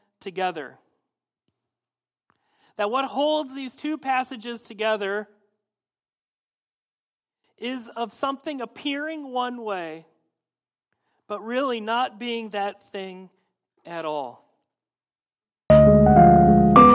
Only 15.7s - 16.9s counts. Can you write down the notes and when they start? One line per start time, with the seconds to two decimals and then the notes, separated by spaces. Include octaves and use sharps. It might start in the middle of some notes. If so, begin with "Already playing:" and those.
Already playing: D2 D#5
15.86 G#3
16.06 F#5
16.16 F3 F5
16.47 G#3
16.76 B3 D6